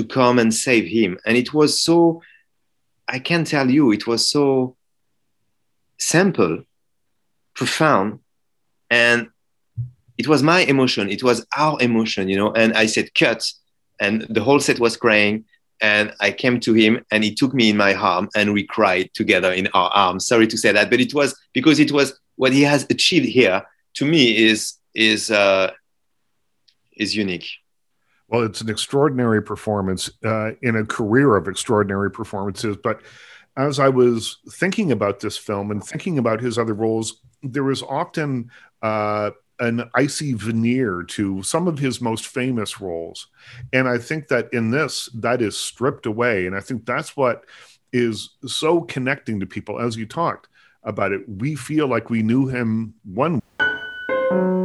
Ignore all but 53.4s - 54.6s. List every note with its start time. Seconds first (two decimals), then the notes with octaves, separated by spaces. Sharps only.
53.60 F#6
54.09 C5
54.30 F#3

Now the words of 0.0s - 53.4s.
come and save him. And it was so, I can tell you, it was so simple, profound, and it was my emotion. It was our emotion, you know. And I said, cut. And the whole set was crying. And I came to him and he took me in my arm and we cried together in our arms. Sorry to say that, but it was because it was what he has achieved here to me is is uh, is unique. Well, it's an extraordinary performance uh, in a career of extraordinary performances. But as I was thinking about this film and thinking about his other roles, there was often uh, an icy veneer to some of his most famous roles. And I think that in this, that is stripped away. And I think that's what is so connecting to people. As you talked about it, we feel like we knew him one